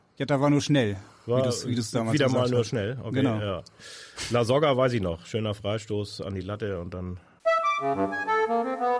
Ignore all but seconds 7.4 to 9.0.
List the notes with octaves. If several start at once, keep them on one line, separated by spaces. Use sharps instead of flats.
E5
D6
C#3
G2
G#5
A4
A#3
C4
B3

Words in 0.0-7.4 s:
Jatta war nur schnell, war wie du du's damals wieder mal nur hast. schnell. Okay, Genau. ja. La Soga weiß ich noch, schöner Freistoß an die Latte und dann